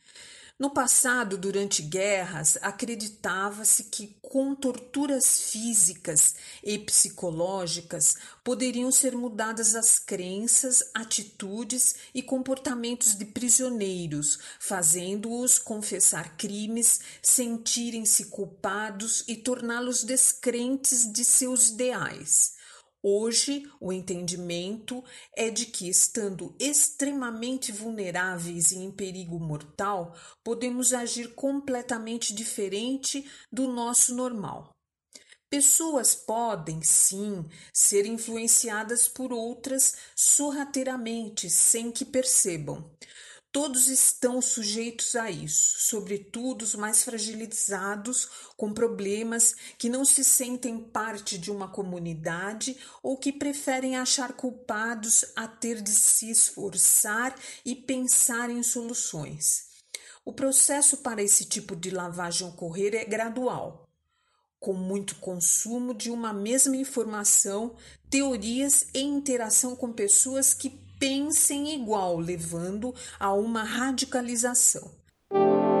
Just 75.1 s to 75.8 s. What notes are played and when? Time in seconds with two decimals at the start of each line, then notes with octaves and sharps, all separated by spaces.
75.32 C3 F3 A3 D4 G4